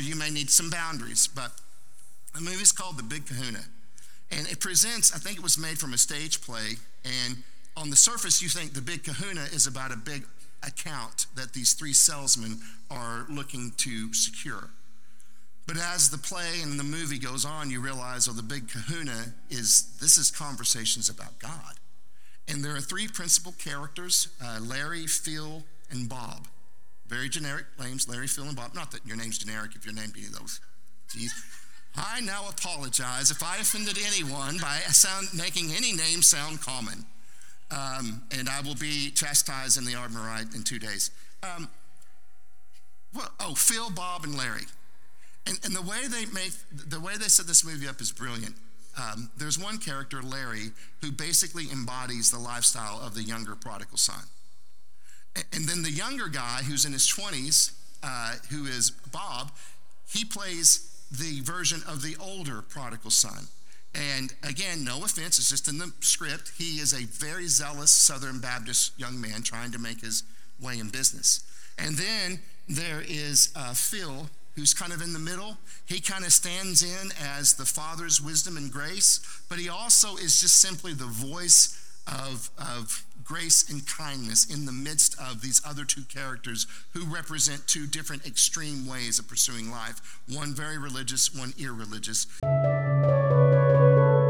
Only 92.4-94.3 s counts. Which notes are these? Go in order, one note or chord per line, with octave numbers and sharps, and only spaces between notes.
C#3 E5
D5
C#3
D5
C#5
C#3 B4
C#5
C#5
C#3 B4
A4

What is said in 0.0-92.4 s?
you may need some boundaries. But the movie is called The Big Kahuna. And it presents, I think it was made from a stage play. And on the surface, you think The Big Kahuna is about a big account that these three salesmen are looking to secure. But as the play and the movie goes on, you realize, oh, the big kahuna is this is conversations about God. And there are three principal characters uh, Larry, Phil, and Bob. Very generic names Larry, Phil, and Bob. Not that your name's generic if you're named any of those. Jeez. I now apologize if I offended anyone by sound, making any name sound common. Um, and I will be chastised in the Ardmoreite in two days. Um, well, oh, Phil, Bob, and Larry. And, and the way they make the way they set this movie up is brilliant. Um, there's one character, Larry, who basically embodies the lifestyle of the younger prodigal son. And, then the younger guy, who's in his 20s, uh, who is Bob, he plays the version of the older prodigal son. And again, no offense, it's just in the script. He is a very zealous Southern Baptist young man trying to make his way in business. And then there is uh, Phil, who's kind of in the middle. He kind of stands in as the Father's wisdom and grace, but he also is just simply the voice of, of grace and kindness in the midst of these other two characters who represent two different extreme ways of pursuing life one very religious, one irreligious.